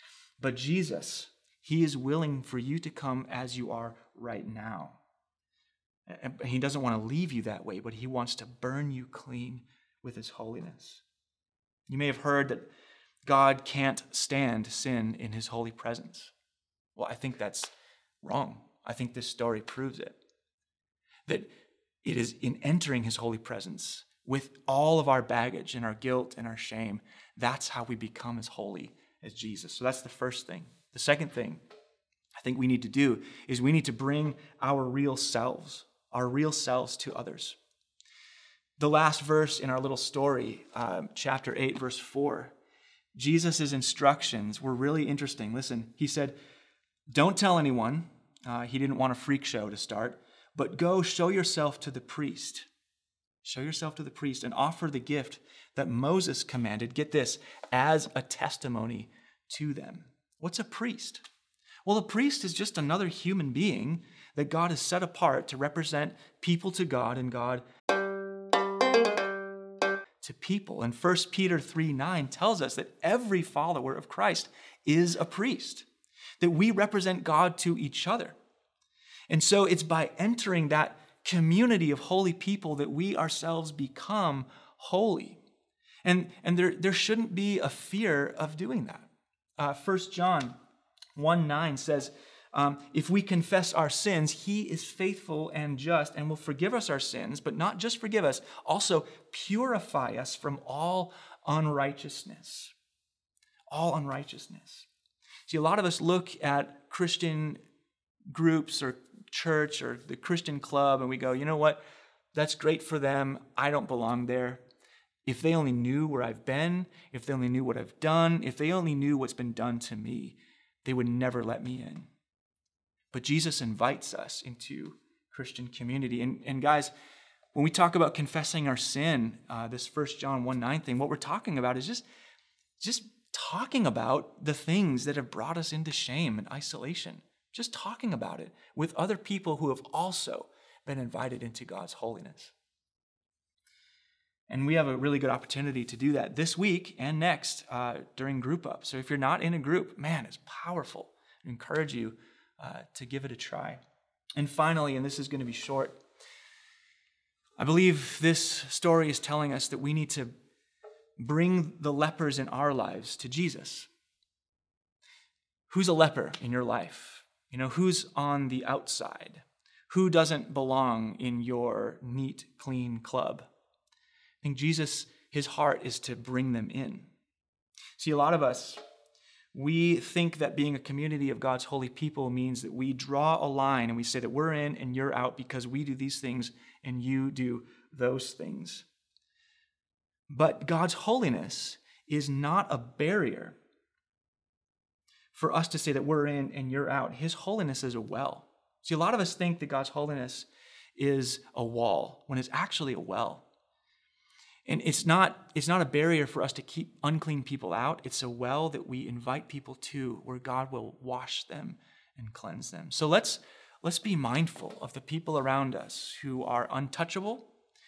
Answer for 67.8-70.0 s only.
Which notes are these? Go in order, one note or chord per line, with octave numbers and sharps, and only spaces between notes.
G3
G3
C4
A#3
G#3
G3
G3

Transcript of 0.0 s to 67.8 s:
But Jesus, he is willing for you to come as you are right now. He doesn't want to leave you that way, but he wants to burn you clean with his holiness. You may have heard that God can't stand sin in his holy presence. Well, I think that's wrong. I think this story proves it. That it is in entering his holy presence with all of our baggage and our guilt and our shame, that's how we become as holy as Jesus. So that's the first thing. The second thing I think we need to do is we need to bring our real selves, our real selves to others. The last verse in our little story, uh, chapter 8, verse 4, Jesus' instructions were really interesting. Listen, he said, Don't tell anyone. Uh, he didn't want a freak show to start, but go show yourself to the priest. Show yourself to the priest and offer the gift that Moses commanded, get this, as a testimony to them. What's a priest? Well, a priest is just another human being that God has set apart to represent people to God and God